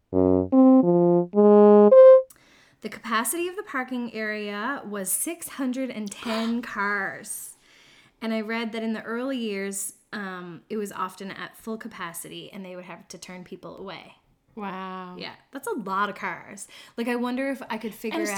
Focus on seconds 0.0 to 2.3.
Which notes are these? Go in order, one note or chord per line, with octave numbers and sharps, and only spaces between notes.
F#2
C4
F3
G#3
C5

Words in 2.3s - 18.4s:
The capacity of the parking area was 610 cars. And I read that in the early years, um, it was often at full capacity and they would have to turn people away. Wow. Yeah, that's a lot of cars. Like, I wonder if I could figure And it's out.